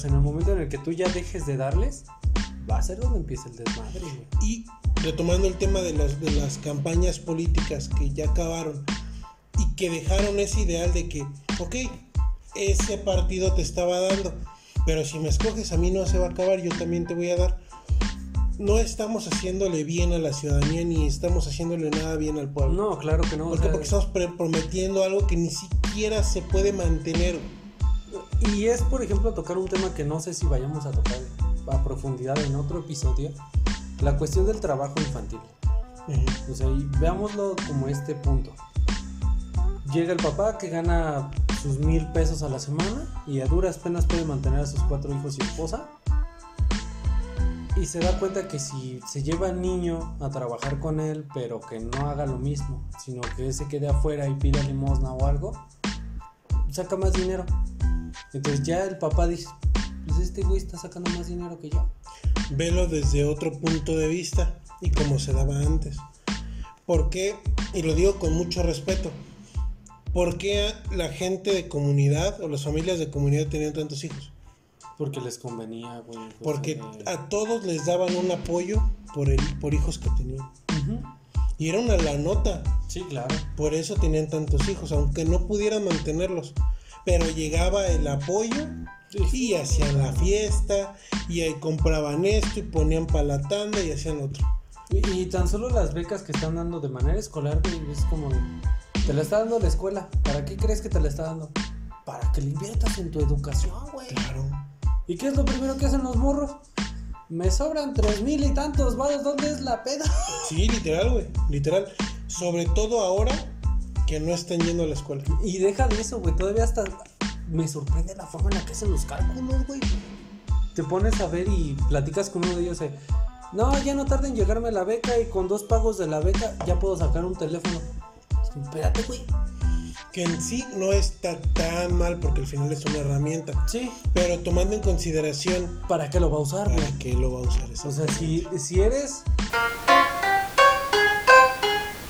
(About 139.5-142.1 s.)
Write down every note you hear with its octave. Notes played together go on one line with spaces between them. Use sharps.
A#3
C#4 F4
G4
C#5 G5
G#4
C5 G5
G#4